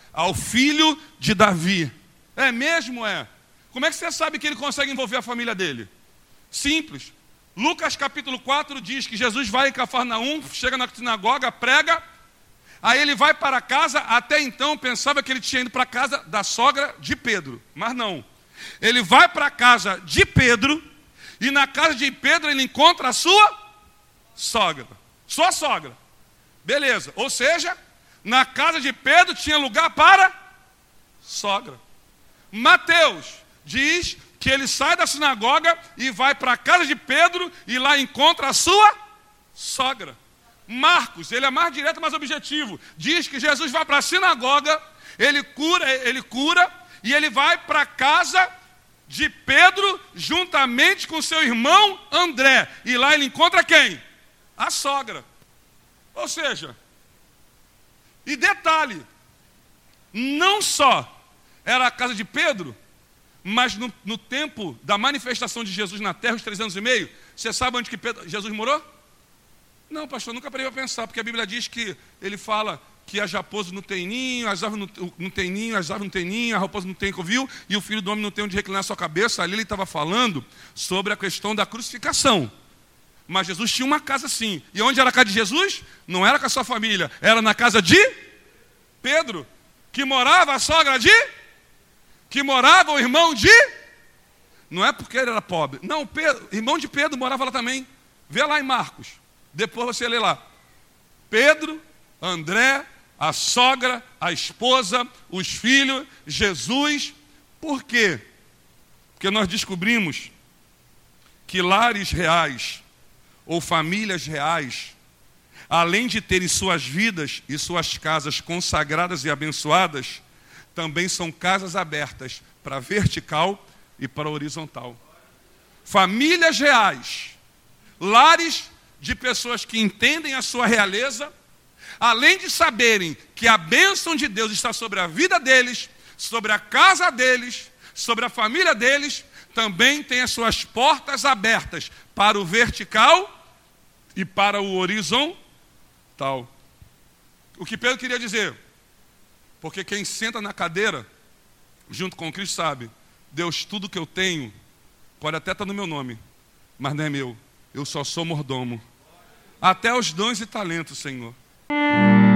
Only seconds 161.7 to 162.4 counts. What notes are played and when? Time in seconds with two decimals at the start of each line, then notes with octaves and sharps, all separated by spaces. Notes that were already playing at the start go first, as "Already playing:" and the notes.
Already playing: D4
161.93 A#2 G3 A#3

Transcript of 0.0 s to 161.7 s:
ao filho de Davi. É mesmo? É. Como é que você sabe que ele consegue envolver a família dele? Simples. Lucas capítulo 4 diz que Jesus vai em Cafarnaum, chega na sinagoga, prega, aí ele vai para casa, até então pensava que ele tinha ido para casa da sogra de Pedro, mas não. Ele vai para a casa de Pedro, e na casa de Pedro ele encontra a sua sogra. Sua sogra. Beleza. Ou seja, na casa de Pedro tinha lugar para sogra. Mateus diz que ele sai da sinagoga e vai para a casa de Pedro e lá encontra a sua sogra. Marcos, ele é mais direto, mais objetivo. Diz que Jesus vai para a sinagoga, ele cura, ele cura e ele vai para a casa de Pedro juntamente com seu irmão André. E lá ele encontra quem? A sogra. Ou seja, e detalhe, não só era a casa de Pedro, mas no, no, tempo da manifestação de Jesus na terra, os três anos e meio, você sabe onde que Pedro, Jesus morou? Não, pastor, nunca parei para pensar, porque a Bíblia diz que ele fala que as raposas não tem ninho, as árvores não, não tem ninho, as árvores não tem ninho, a raposa não tem covil, e o filho do homem não tem onde reclinar a sua cabeça. Ali ele estava falando sobre a questão da crucificação. Mas Jesus tinha uma casa sim. E onde era a casa de Jesus? Não era com a sua família, era na casa de Pedro, que morava a sogra de que morava o irmão de. Não é porque ele era pobre. Não, Pedro, irmão de Pedro morava lá também. Vê lá em Marcos. Depois você lê lá. Pedro, André, a sogra, a esposa, os filhos, Jesus. Por quê? Porque nós descobrimos que lares reais ou famílias reais, além de terem suas vidas e suas casas consagradas e abençoadas, também são casas abertas para vertical e para horizontal. Famílias reais, lares de pessoas que entendem a sua realeza, além de saberem que a bênção de Deus está sobre a vida deles, sobre a casa deles, sobre a família deles, também tem as suas portas abertas para o vertical e para o horizontal. O que Pedro queria dizer? Porque quem senta na cadeira, junto com Cristo, sabe: Deus, tudo que eu tenho, pode até estar no meu nome, mas não é meu. Eu só sou mordomo. Até os dons e talentos, Senhor.